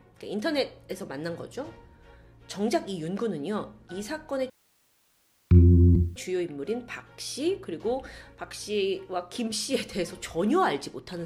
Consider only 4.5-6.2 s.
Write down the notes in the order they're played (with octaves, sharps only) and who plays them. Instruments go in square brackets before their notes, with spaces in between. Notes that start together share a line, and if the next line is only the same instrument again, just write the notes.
[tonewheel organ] F2